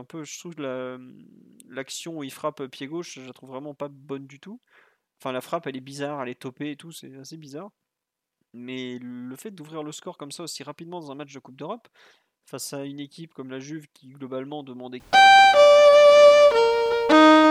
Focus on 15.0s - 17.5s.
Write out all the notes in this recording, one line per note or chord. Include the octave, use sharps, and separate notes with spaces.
G5
D5
A#4
D#4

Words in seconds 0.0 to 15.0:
peu. Je trouve l'action la, où il frappe pied gauche, je la trouve vraiment pas bonne du tout. Enfin, la frappe, elle est bizarre, elle est topée et tout, c'est assez bizarre. Mais le fait d'ouvrir le score comme ça aussi rapidement dans un match de Coupe d'Europe, face à une équipe comme la Juve qui globalement demandait